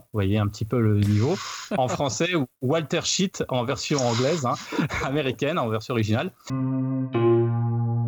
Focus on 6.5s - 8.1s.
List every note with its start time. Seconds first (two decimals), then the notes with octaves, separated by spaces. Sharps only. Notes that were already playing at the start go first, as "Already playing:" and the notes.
Already playing: C3
7.14 A#2 F4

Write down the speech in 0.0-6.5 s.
Vous voyez un petit peu le niveau. En français, Walter Sheet en version anglaise, hein, américaine, en version originale.